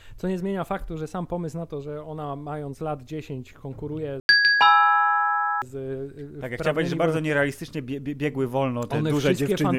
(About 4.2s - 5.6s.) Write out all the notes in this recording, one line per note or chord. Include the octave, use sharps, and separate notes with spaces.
G#6
G#6
G#5 B5 E6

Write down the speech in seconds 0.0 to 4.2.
co nie zmienia faktu, że sam pomysł na to, że ona mając lat 10 konkuruje